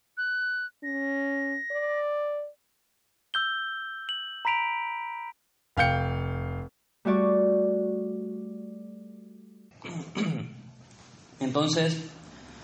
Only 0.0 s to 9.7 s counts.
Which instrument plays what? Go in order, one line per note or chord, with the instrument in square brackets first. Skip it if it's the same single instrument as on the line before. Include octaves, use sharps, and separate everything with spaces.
[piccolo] F#6
[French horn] C#4 [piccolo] A#6
[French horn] D5
[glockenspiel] E6 G6 G7
F#7
A#5 B5 B6 D7 F7
[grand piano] F1 F5 G5 G6 C#7
[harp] G3 A3 F#4 D5 C#6